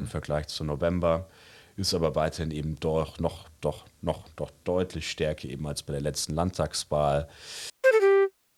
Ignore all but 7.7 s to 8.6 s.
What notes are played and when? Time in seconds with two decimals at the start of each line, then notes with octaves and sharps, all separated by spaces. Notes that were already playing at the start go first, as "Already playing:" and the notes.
7.84 C5
7.92 A4
8.01 G4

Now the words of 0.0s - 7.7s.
im Vergleich zu November ist aber weiterhin eben doch noch, doch, noch, doch deutlich stärker eben als bei der letzten Landtagswahl.